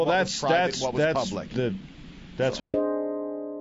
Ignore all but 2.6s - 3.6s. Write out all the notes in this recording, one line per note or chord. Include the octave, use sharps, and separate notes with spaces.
D4 G#4 C5 D#5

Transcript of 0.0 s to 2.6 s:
well, what that's was private, that's what was that's public. the that's